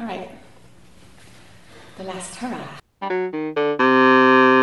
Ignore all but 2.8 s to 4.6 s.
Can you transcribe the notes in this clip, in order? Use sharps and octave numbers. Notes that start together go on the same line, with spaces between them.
G3
F#3
D#3
D3
C3